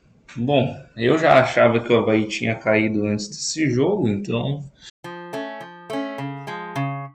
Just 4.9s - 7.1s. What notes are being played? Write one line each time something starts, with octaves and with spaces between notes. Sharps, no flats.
F3
A3 C#4
F3
A3 C#4
C#3
F3 G#3
C#3